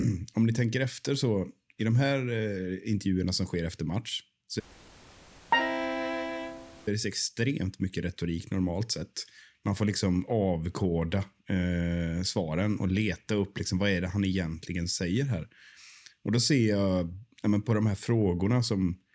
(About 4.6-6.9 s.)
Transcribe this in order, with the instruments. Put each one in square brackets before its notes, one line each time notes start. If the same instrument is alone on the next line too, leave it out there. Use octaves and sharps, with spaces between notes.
[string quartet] C4 E4 [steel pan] A#5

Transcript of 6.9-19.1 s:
är det så extremt mycket retorik normalt sett. Man får liksom avkoda eh, svaren och leta upp liksom, vad är det han egentligen säger här. Och då ser jag ja, men på de här frågorna som,